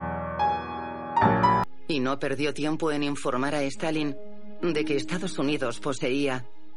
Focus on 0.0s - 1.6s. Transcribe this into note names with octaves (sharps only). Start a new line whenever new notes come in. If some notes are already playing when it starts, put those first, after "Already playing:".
Already playing: E2 B2 F#3
G#5
A#5
A#1 A#2 F#3 A5
B5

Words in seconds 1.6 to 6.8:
y no perdió tiempo en informar a Stalin de que Estados Unidos poseía